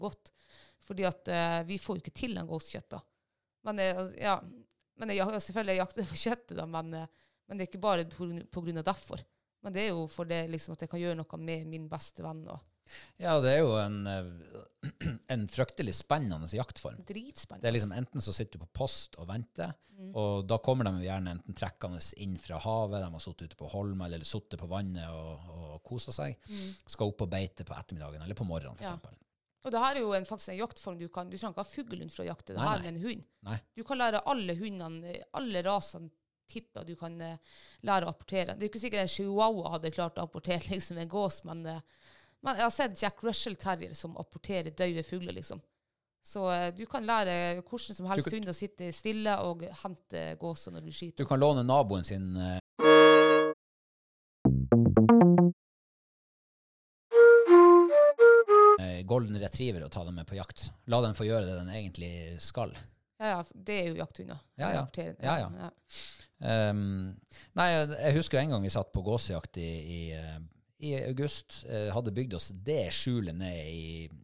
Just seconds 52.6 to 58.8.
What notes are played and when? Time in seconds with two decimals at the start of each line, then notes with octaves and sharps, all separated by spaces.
52.81 D#3 C#5
54.45 C2
54.72 A#2
54.86 F#1
54.97 A2
55.09 A#3
55.21 F3
55.38 F3
57.13 A#4
57.48 F4
57.90 D5
58.19 A#4
58.48 G#4